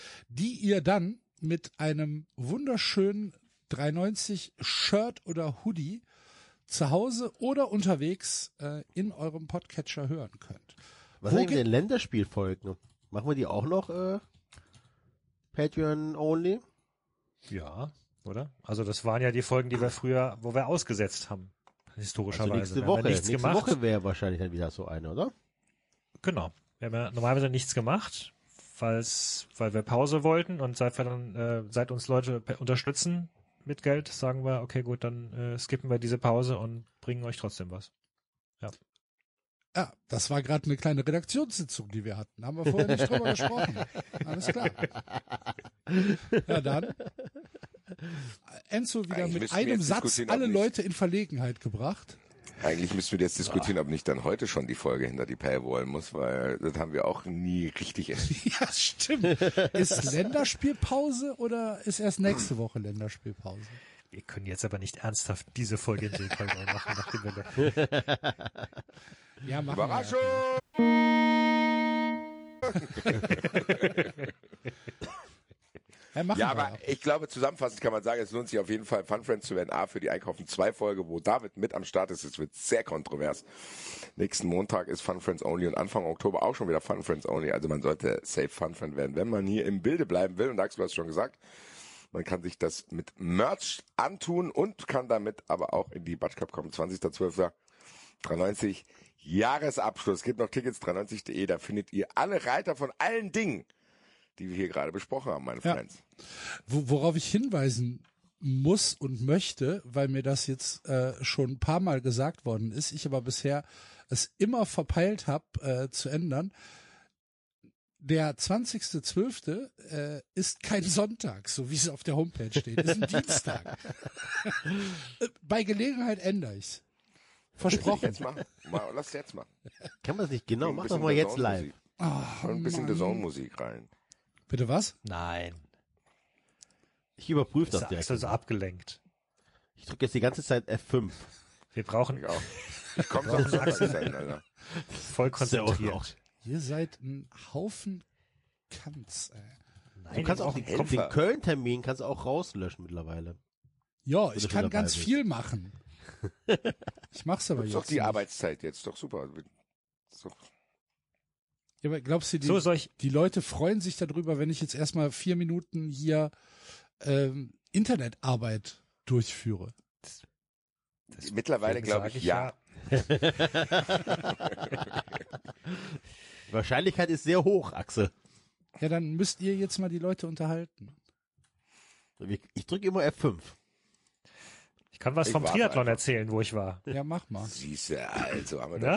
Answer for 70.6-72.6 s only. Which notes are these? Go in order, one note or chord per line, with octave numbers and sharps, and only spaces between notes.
A#3 D#4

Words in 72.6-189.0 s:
wir. Ja, machen Ja, aber ich glaube, zusammenfassend kann man sagen, es lohnt sich auf jeden Fall, Fun Friends zu werden. A, für die Einkaufen 2 Folge, wo David mit am Start ist. Es wird sehr kontrovers. Nächsten Montag ist Fun Friends Only und Anfang Oktober auch schon wieder Fun Friends Only. Also man sollte safe Fun Friend werden, wenn man hier im Bilde bleiben will. Und Axel, du hast schon gesagt, man kann sich das mit Merch antun und kann damit aber auch in die Batsch Cup kommen. 20.12. 390 Jahresabschluss. Gibt noch Tickets 390.de. Da findet ihr alle Reiter von allen Dingen, die wir hier gerade besprochen haben, meine Ja. Friends. Wo, worauf ich hinweisen muss und möchte, weil mir das jetzt äh, schon ein paar Mal gesagt worden ist, ich aber bisher es immer verpeilt habe äh, zu ändern. Der 20.12. Äh, ist kein Sonntag, so wie es auf der Homepage steht, ist ein Dienstag. Äh, Bei Gelegenheit ändere ich's. Versprochen. Jetzt machen. Mal, lass jetzt machen. Kann man das nicht genau? Mach doch mal jetzt live. Oh, Und ein bisschen Mann. The Zone Musik rein. Bitte was? Nein. Ich überprüfe das Das direkt. ist also abgelenkt. Ich drücke jetzt die ganze Zeit F5. Wir brauchen Ich auch. Ich komme auf den Axel, Alter. voll konzentriert. Ihr seid ein Haufen Kanz, ey. Nein, Du kannst auch den, den Köln-Termin kannst du auch rauslöschen mittlerweile. Ja, ich kann ganz bist. viel machen. Ich mach's aber Ist jetzt. doch die nicht. Arbeitszeit jetzt, doch super. So. Ja, aber glaubst du, die, So soll ich, die Leute freuen sich darüber, wenn ich jetzt erstmal vier Minuten hier ähm, Internetarbeit durchführe? Mittlerweile glaube ich, sag ja. Die Wahrscheinlichkeit ist sehr hoch, Axel. Ja, dann müsst ihr jetzt mal die Leute unterhalten. Ich drücke immer F5. Ich kann was Ich vom Triathlon einfach. erzählen, wo ich war. Ja, mach mal. Siehste, also haben wir Ja?